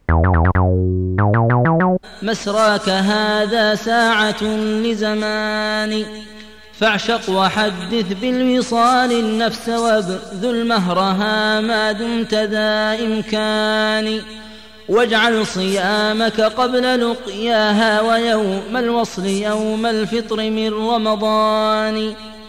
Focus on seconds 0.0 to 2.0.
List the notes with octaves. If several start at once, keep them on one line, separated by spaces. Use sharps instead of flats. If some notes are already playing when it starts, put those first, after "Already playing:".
E2
F#2
E2
F#2
F#2
G#2
A#2
B2
E3
F#3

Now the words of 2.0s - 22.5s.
مسراك هذا ساعة لزمان. فاعشق وحدث بالوصال النفس وابذل مهرها ما دمت ذا إمكان. واجعل صيامك قبل لقياها ويوم الوصل يوم الفطر من رمضان.